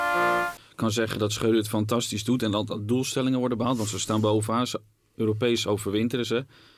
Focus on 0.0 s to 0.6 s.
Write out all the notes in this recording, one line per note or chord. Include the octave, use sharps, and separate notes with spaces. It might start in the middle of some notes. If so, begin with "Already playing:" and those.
Already playing: D4 F4
A#2 F3